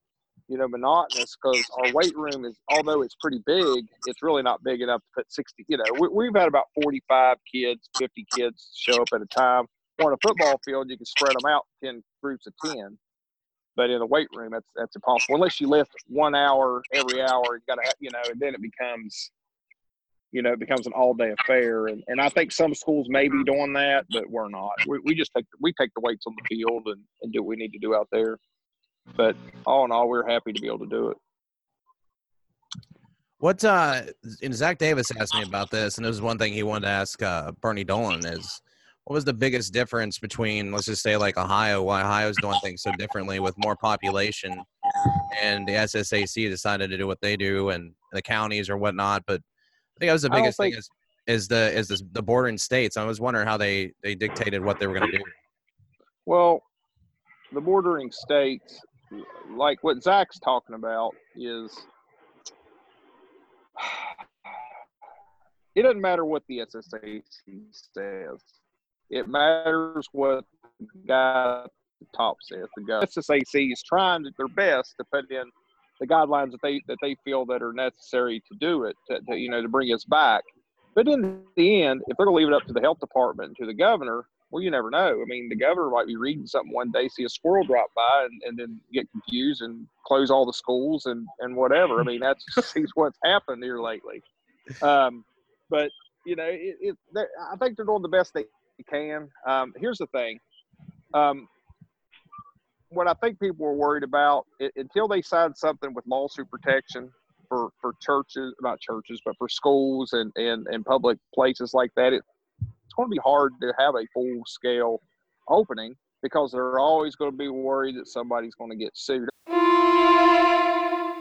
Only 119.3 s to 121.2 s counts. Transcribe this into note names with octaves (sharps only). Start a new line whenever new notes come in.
E4 F4